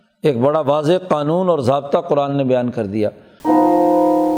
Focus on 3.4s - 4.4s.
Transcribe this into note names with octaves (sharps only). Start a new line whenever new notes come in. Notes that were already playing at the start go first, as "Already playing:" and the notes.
F3 B3 D#4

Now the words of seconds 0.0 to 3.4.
ایک بڑا واضح قانون اور ضابطہ قرآن نے بیان کر دیا